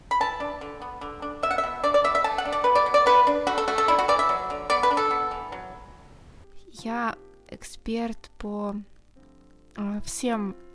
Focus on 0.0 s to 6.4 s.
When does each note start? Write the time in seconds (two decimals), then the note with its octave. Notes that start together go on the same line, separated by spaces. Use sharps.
0.11 B5
0.20 E3 A5
0.40 D4
0.61 D3
0.82 B3
1.01 D3
1.22 D4
1.43 B2 E5
1.51 F#5
1.58 E5
1.64 B2
1.84 D4 D5
1.94 D5
2.04 B2 E5
2.15 E5
2.24 A3 A5
2.38 F#5
2.45 D4
2.52 D5
2.64 B2 B4
2.75 D5
2.86 B2
2.94 D5
3.06 B3 B4
3.27 D4
3.47 A3 F#4
3.58 A4
3.68 A3 F#4
3.78 A4
3.88 D4 E4
3.99 F#4
4.08 E3 D5
4.19 E5
4.29 F#3
4.50 D3
4.70 B3 D5
4.83 B4
4.91 D4
4.97 A4
5.11 B3
5.31 E3
5.52 F#3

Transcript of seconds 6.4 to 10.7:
Я эксперт по э, всем